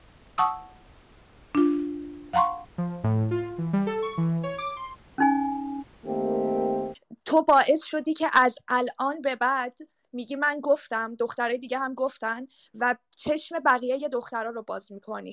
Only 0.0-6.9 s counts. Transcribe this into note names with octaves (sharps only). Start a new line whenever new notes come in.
F#5 A5 C#6 D#6 E6
D4 F4
F5 F#5 A#5 C6 C#6
F3
A2
F4
E3
G3
A4
C#6
E3
C#5
D6
C6
C#4 D#4 G#5
D#3 A3 A#3 C4 G4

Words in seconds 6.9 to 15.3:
تو باعث شدی که از الان به بعد میگی من گفتم دخترای دیگه هم گفتن و چشم بقیه یه دخترها رو باز می‌کنی.